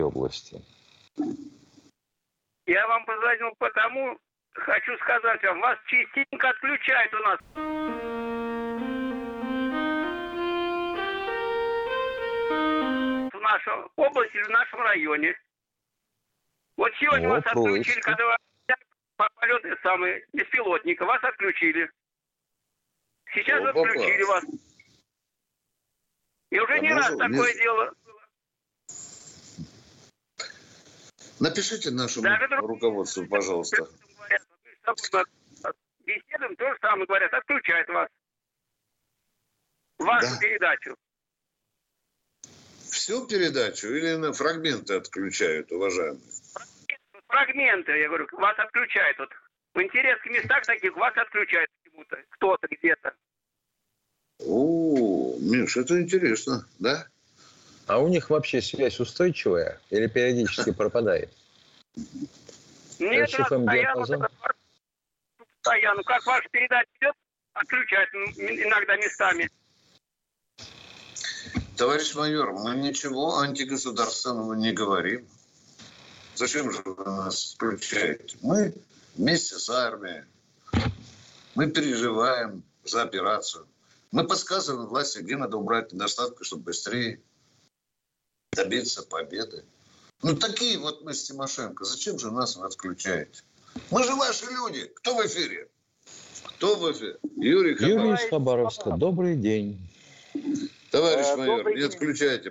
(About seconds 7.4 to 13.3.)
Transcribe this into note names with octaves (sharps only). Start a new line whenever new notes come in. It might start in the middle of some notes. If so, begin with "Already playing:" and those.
D#4
A#3
C4
A#3
C4
D#4
F4
F4
G4
A#4
C5
A#4
D#4
C4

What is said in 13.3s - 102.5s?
в нашей области, в нашем районе. Вот сегодня вот, вас отключили, когда вы полеты самые беспилотника. Вас отключили. Сейчас О, отключили вас. И уже а не раз такое не... дело Напишите нашему Даже руководству, пожалуйста. Беседуем, то же самое говорят, отключают вас. Вашу да. передачу. Всю передачу или на фрагменты отключают, уважаемые? Фрагменты, я говорю, вас отключают. Вот в интересных местах таких вас отключают почему-то, кто-то где-то. О, Миш, это интересно, да? А у них вообще связь устойчивая или периодически пропадает? Нет, постоянно, постоянно. Как ваша передача идет, отключают иногда местами. Товарищ майор, мы ничего антигосударственного не говорим. Зачем же вы нас включаете? Мы вместе с армией. Мы переживаем за операцию. Мы подсказываем власти, где надо убрать недостатки, чтобы быстрее добиться победы. Ну, такие вот мы с Тимошенко. Зачем же нас вы отключаете? Мы же ваши люди. Кто в эфире? Кто в эфире? Юрий Хабаровск. Юрий из Хабаровска. Добрый день. Товарищ э, майор, не отключайте,